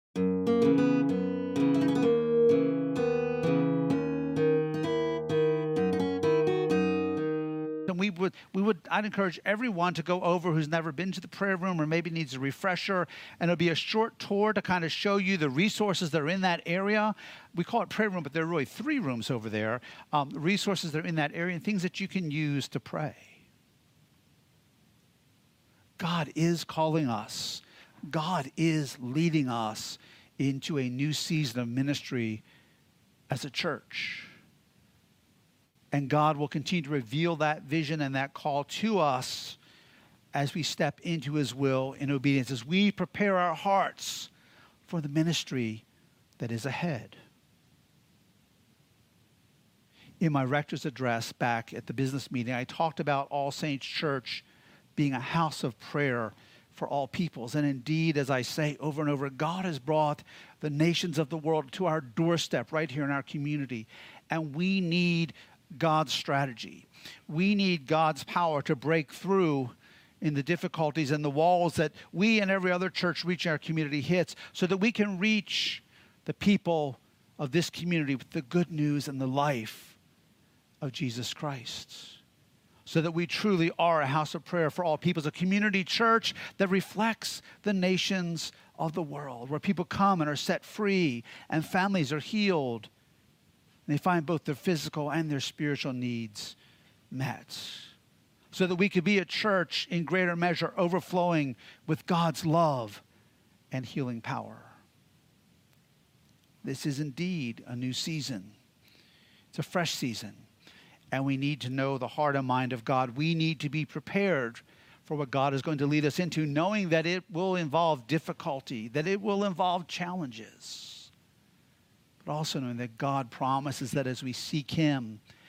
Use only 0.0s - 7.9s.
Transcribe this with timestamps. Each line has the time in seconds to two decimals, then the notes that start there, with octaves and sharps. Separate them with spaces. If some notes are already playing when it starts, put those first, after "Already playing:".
0.16 F#2
0.47 A#3
0.62 C#3 E3
0.78 B3
1.09 F#2 B3
1.56 C#3 E3
1.74 E4
1.81 D#4
1.88 C#4
1.95 B3
2.02 D#2 A#3
2.49 C#3 E3
2.96 D#2 B3
3.43 C#3 E3
3.90 D#2 C#4
4.36 D#3
4.74 D#4
4.83 D#2 E4
5.29 D#3 E4
5.76 F#2 D#4
5.93 D#4
6.00 C#4
6.23 D#3 E4
6.47 F#4
6.70 F#2 D#4
7.17 D#3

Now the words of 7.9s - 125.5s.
and we would, we would, I'd encourage everyone to go over who's never been to the prayer room or maybe needs a refresher. And it'll be a short tour to kind of show you the resources that are in that area. We call it prayer room, but there are really three rooms over there. Um, resources that are in that area and things that you can use to pray. God is calling us. God is leading us into a new season of ministry as a church. And God will continue to reveal that vision and that call to us as we step into his will in obedience, as we prepare our hearts for the ministry that is ahead. In my rector's address back at the business meeting, I talked about All Saints Church being a house of prayer for all peoples. And indeed, as I say over and over, God has brought the nations of the world to our doorstep right here in our community. And we need God's strategy. We need God's power to break through in the difficulties and the walls that we and every other church reaching our community hits so that we can reach the people of this community with the good news and the life of Jesus Christ so that we truly are a house of prayer for all peoples, a community church that reflects the nations of the world, where people come and are set free and families are healed. And they find both their physical and their spiritual needs met. So that we could be a church in greater measure overflowing with God's love and healing power. This is indeed a new season. It's a fresh season and we need to know the heart and mind of God. We need to be prepared for what God is going to lead us into, knowing that it will involve difficulty, that it will involve challenges, but also knowing that God promises that as we seek Him